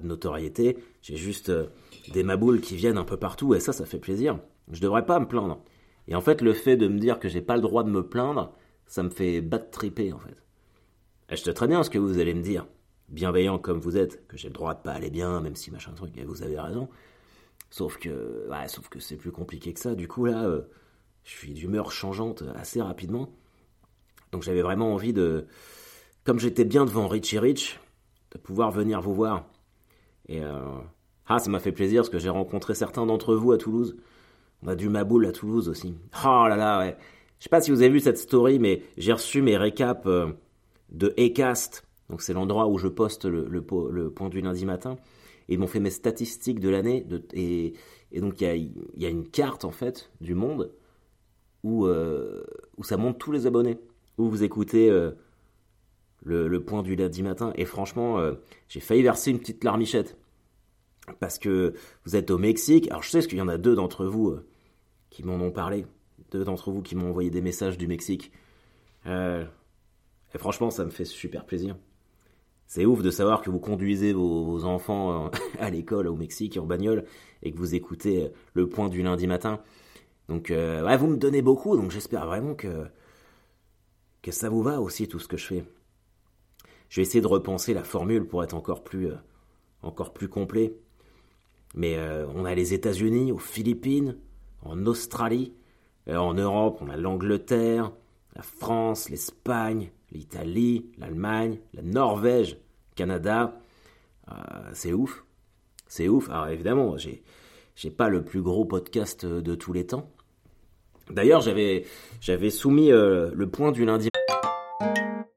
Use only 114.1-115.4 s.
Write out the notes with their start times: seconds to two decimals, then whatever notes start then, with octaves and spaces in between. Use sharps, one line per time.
114.14 C5
114.28 G4 F5 C6 E6
114.43 F5 A5 D6
114.80 G#3 A#3
114.96 A#6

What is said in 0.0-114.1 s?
de notoriété, j'ai juste euh, des maboules qui viennent un peu partout et ça, ça fait plaisir. Je devrais pas me plaindre. Et en fait, le fait de me dire que j'ai pas le droit de me plaindre, ça me fait battre triper en fait. Et je te très bien ce que vous allez me dire. Bienveillant comme vous êtes, que j'ai le droit de pas aller bien, même si machin truc, et vous avez raison. Sauf que, ouais, sauf que c'est plus compliqué que ça. Du coup, là, euh, je suis d'humeur changeante assez rapidement. Donc j'avais vraiment envie de, comme j'étais bien devant Richie Rich, de pouvoir venir vous voir. Et euh, ah, ça m'a fait plaisir parce que j'ai rencontré certains d'entre vous à Toulouse. On a du Maboul à Toulouse aussi. Oh là là, ouais. Je sais pas si vous avez vu cette story, mais j'ai reçu mes récaps de Ecast. Donc c'est l'endroit où je poste le, le, point du lundi matin. Ils m'ont fait mes statistiques de l'année. Et, donc il y a, une carte en fait du monde où, où ça montre tous les abonnés. Où vous écoutez le, point du lundi matin. Et franchement, euh, j'ai failli verser une petite larmichette. Parce que vous êtes au Mexique. Alors je sais qu'il y en a deux d'entre vous euh, qui m'en ont parlé. Deux d'entre vous qui m'ont envoyé des messages du Mexique. Euh, et franchement, ça me fait super plaisir. C'est ouf de savoir que vous conduisez vos, enfants à l'école au Mexique en bagnole et que vous écoutez le point du lundi matin. Donc, ouais, vous me donnez beaucoup, donc j'espère vraiment que, que ça vous va aussi tout ce que je fais. Je vais essayer de repenser la formule pour être encore plus, euh, encore plus complet. Mais euh, on a les États-Unis, aux Philippines, en Australie, euh, en Europe, on a l'Angleterre, la France, l'Espagne, l'Italie, l'Allemagne, la Norvège, Canada. c'est ouf. C'est ouf. Alors évidemment, j'ai, j'ai pas le plus gros podcast de tous les temps. D'ailleurs, j'avais, j'avais soumis le point du lundi